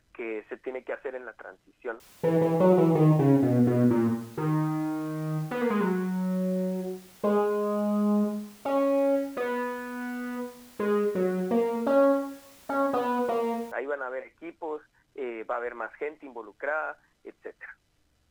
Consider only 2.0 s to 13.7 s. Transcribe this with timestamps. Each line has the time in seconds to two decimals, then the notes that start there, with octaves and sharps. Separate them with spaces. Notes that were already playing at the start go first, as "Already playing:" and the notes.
2.23 E3
2.41 E3
2.60 F#3
2.78 E3
2.95 D#3
3.19 C#3
3.42 B2
3.67 B2
3.90 A#2
4.37 D#3
5.51 B3
5.61 A#3
5.70 G#3
5.81 F#3
7.24 G#3
8.65 C#4
9.37 B3
10.79 G#3
11.15 F#3
11.51 A#3
11.86 C#4
12.69 C#4
12.93 B3
13.28 A#3